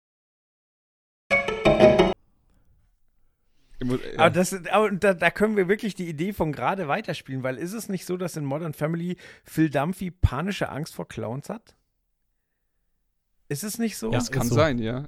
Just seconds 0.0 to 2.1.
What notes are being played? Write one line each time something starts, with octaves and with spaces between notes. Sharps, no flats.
C#5 F5 C#6
A4
D3 G#3 E4 C5 G5
C#2 B2 G3 G#3 B3
F#3 E4 G#4 C6